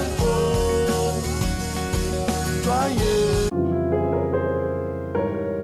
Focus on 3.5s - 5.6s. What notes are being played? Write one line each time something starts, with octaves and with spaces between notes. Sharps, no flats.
F2 C#3 E3 G3 F4
E4
G#4 C5
E5
A#4 C#5
G#4 C5
G#2 E3 G3 A#4 C#5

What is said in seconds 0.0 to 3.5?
风，转眼